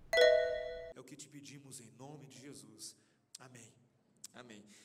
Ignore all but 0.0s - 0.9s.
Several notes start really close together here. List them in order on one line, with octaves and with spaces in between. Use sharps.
E5 B4 D#5